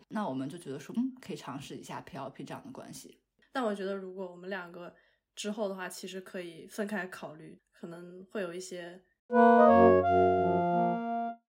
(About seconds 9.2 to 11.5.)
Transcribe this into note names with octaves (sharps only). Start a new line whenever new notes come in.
A#3 B4
D#5
F#2 C#5
F#2 F5
F3
A#3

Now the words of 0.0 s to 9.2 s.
那我们就觉得说，嗯，可以尝试一下 P L P 这样的关系。但我觉得，如果我们两个之后的话，其实可以分开考虑，可能会有一些。